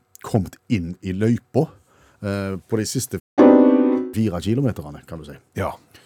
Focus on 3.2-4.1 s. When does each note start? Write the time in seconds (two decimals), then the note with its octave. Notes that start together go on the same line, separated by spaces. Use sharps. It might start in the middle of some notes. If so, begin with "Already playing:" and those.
3.38 B3 C4 D4 D#4 F#4 G4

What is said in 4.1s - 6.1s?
fire kilometerne, kan du si. Ja.